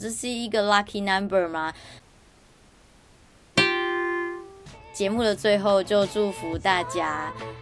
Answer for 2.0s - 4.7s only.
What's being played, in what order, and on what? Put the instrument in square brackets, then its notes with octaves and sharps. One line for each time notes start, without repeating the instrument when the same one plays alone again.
[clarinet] F4 [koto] G4